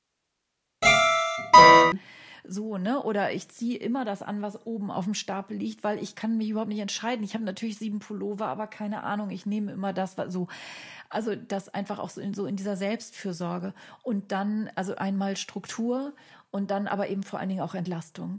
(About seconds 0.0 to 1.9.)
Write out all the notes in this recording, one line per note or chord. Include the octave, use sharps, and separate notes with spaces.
E5 F5 D6
E2 D#4 B5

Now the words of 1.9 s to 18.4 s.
Mhm. So, ne? Oder ich ziehe immer das an, was oben auf dem Stapel liegt, weil ich kann mich überhaupt nicht entscheiden. Ich habe natürlich sieben Pullover, aber keine Ahnung, ich nehme immer das, was so. Also das einfach auch so in, so in dieser Selbstfürsorge. Und dann, also einmal Struktur und dann aber eben vor allen Dingen auch Entlastung.